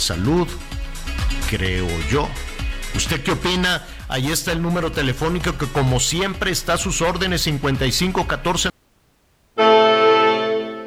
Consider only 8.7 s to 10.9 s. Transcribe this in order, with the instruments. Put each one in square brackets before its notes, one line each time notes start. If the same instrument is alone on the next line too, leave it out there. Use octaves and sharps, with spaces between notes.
[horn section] A2 C3 A3 [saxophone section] A4